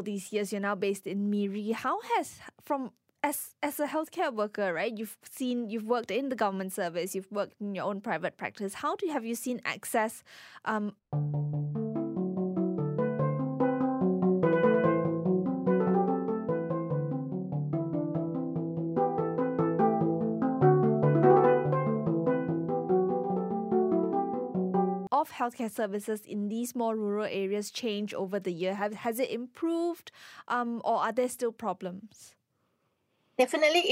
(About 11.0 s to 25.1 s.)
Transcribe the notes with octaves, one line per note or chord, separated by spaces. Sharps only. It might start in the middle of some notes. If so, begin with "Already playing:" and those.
D3
D3
D3
A3
C4 E4
F#3
F#3
F#3 E4
D3 A4
A3 B4
D3 C5
C4
C4 B4
C4
F#3
F#3
E3 B4
B4
A3 B4
B4
E3 C5
E3
F#3
C4
F#3 B4
A4
F#3
G4
C4 A4
A3 A4
E3 B4
E3 C5
D3 B4
C4
F#3
D3
E3 E4
E3 D4
E3 E4
C4
E3
E3
B3 G4
E3 A4
C4 B4
E3 A4
A3 G4
E3
A3
C4
D3 F#4
A3
D3 B4
E4
B3 F#4
G4
A4
B3 B4
D3
C5
A3
E3
C4 B4
E3
B3 G4
F#3 F#4
B3 G4
G4
F#3
A4
A3 G4
A3 F#4
F#3 E4
A4
C4 G4
B3
F#3
F#3 G4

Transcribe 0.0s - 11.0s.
these years. You're now based in Miri. How has from as as a healthcare worker, right? You've seen you've worked in the government service, you've worked in your own private practice. How do have you seen access um,